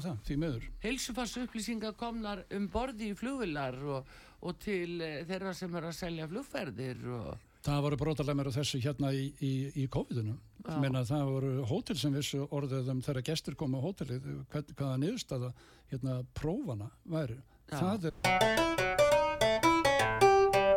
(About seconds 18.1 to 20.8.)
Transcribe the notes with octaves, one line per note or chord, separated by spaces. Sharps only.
F#3
A3
E4
F#3
D4
D#4
A3
E4
C#4
A2
G4
G3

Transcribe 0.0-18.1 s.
það, því meður. Heilsufarsupplýsingar upplýsingar komnar um borði í flugvilar og, og til eh, þeirra sem er að selja flugferðir og Það voru brotalemur á þessu hérna í, í, í COVID-inu. Já. Meina, það voru hótel sem vissu orðið um þegar gestur kom á hótelið, hvað, hvaða niðurstaða hérna, prófana væri. Já. Það